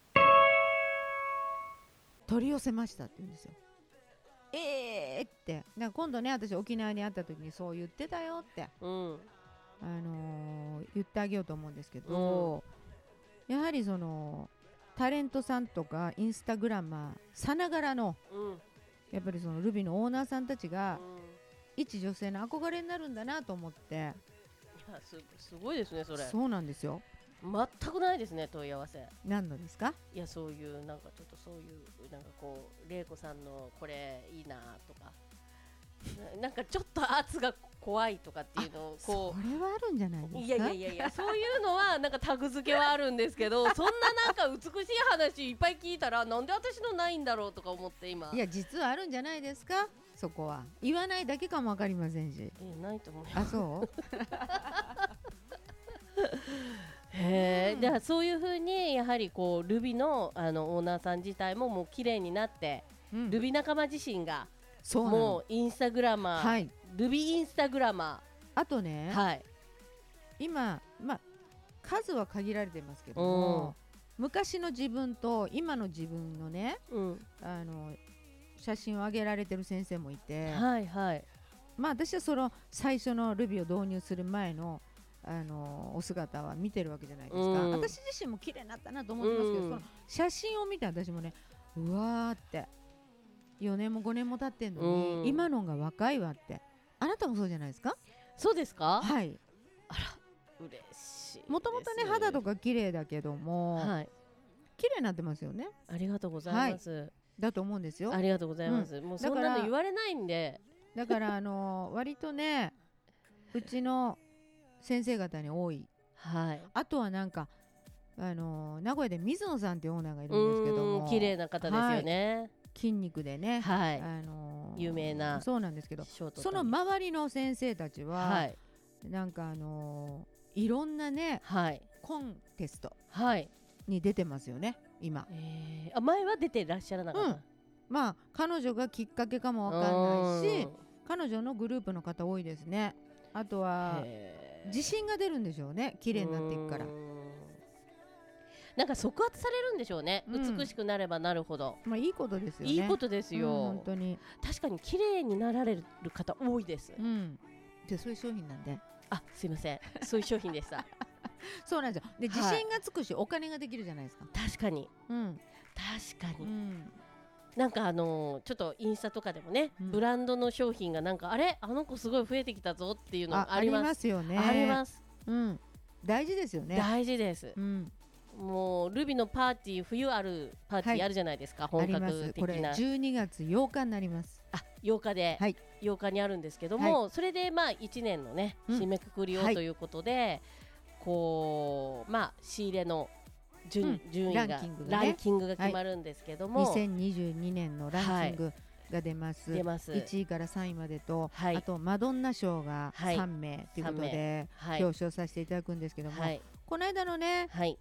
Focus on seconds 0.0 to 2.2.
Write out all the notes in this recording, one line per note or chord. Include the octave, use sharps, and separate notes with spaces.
C#5 E5